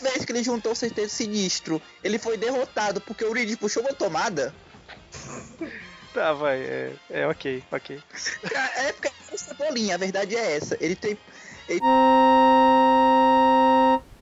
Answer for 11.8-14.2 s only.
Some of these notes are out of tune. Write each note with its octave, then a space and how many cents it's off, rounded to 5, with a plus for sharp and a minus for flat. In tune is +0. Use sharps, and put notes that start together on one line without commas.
C4 +0 A#5 +0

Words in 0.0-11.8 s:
vez que ele juntou o Sexteto Sinistro, ele foi derrotado porque o Reed puxou uma tomada. Tá, vai, é, é ok, ok. É porque é cebolinha, a verdade é essa. Ele tem. Ele